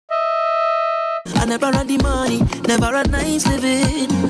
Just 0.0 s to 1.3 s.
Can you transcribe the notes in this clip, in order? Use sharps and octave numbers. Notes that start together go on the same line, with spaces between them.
D#5 E5